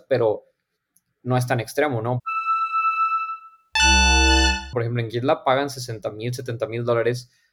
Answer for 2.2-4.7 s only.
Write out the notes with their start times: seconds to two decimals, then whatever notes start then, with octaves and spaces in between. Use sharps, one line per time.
2.27 E6
3.75 C2 A5 F#6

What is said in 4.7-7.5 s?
Por ejemplo, en GitLab pagan 60 mil, 70 mil dólares